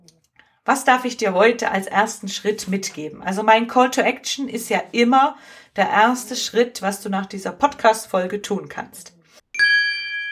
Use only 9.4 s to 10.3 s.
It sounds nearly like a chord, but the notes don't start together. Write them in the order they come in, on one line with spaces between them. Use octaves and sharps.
D7 G#6 G7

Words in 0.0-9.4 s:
Was darf ich dir heute als ersten Schritt mitgeben? Also mein Call to Action ist ja immer der erste Schritt, was du nach dieser Podcast-Folge tun kannst.